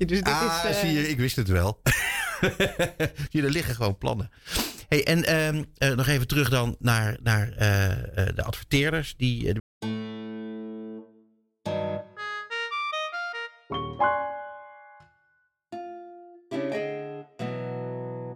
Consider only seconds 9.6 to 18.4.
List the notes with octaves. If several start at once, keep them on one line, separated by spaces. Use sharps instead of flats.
A2 A3
G2 D#3 F#3 A5
G#4
A#4
D6
D#5
F5
A#4
D#1 C#6 G7
D5 G#5 C6 C#6 F#6
F4
C#3 C#4 D4 E4 G4
D3 G#4 D#5 G5
B2 E3 F#3 B3